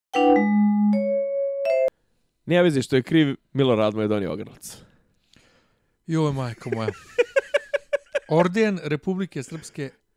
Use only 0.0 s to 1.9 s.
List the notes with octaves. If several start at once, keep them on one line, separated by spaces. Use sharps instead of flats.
D4 E4 B4 F#5 G5
G#3
C#5
C5 E5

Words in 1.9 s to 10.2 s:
nema veze što je kriv, Milorad mu je donio ogrlac. Joj, majko moja. Orden Republike Srpske